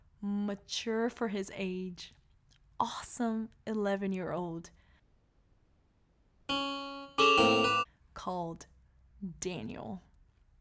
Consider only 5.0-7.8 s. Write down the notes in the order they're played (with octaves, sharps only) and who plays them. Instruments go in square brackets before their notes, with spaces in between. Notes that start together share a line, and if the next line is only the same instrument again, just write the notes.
[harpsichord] C#4
[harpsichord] C#4 G#4 A4 [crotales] D6 E7 F7
[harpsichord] A2 A#3 C4
B4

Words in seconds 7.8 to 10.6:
called Daniel.